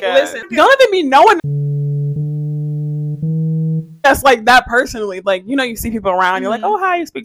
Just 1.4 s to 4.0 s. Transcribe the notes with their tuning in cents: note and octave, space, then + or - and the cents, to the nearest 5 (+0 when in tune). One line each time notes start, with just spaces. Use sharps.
D3 -35
D3 +25
D#3 +45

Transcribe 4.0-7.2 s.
us like that personally. Like you know, you see people around, you're mm-hmm. like, "Oh, hi." You speak